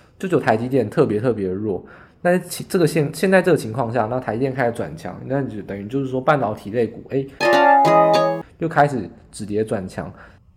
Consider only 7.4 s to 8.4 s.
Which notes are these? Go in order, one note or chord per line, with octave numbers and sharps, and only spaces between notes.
F4 D5 D#5 G#5 A5
C#4 F5 F#5
E3 G#3 G#4 D#5
C#5 C#6 D6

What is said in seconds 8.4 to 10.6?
又开始止跌转强。